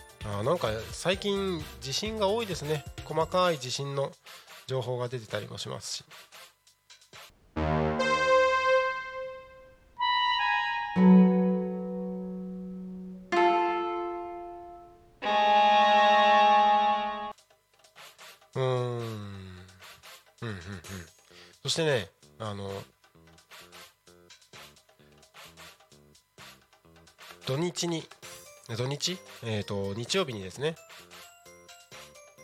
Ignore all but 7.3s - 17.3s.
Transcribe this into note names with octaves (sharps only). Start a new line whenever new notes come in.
D#2
C5
A#5 B5
G#5
F#3 F#4 A4 B4
F4 A4
G#3 A3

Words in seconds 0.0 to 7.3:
あーなんか最近地震が多いですね。細かい地震の情報が出てたりもしますし。